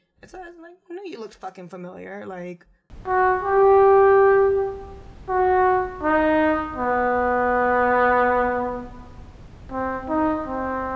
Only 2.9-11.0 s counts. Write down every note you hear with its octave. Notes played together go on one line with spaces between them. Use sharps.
F#4
G4
F#4
D#4
B3
C4
D#4
C4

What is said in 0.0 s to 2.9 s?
And so I was like, "I know you looked fucking familiar. Like,